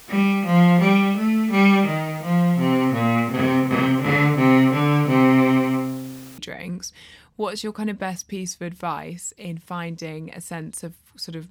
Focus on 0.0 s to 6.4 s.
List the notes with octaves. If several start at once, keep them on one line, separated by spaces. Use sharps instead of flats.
G3
F3
G3
A3
G3
D#3
F3
C3
A#2
C3
C3
D3
C3
D3
C3